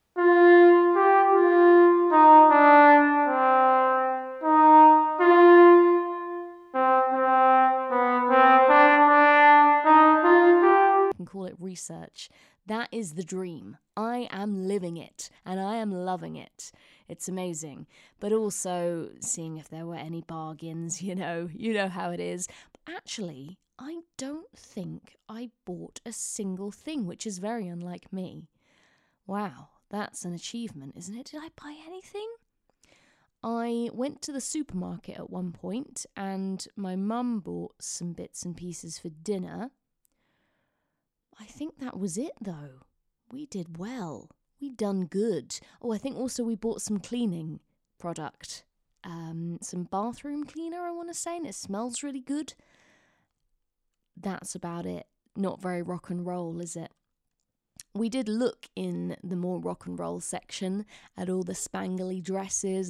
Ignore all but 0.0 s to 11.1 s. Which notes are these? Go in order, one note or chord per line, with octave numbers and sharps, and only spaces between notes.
F4
G4
F4
D#4
D4
C4
D#4
F4
C4
C4
B3
C4
D4
D4
D#4
F4
G4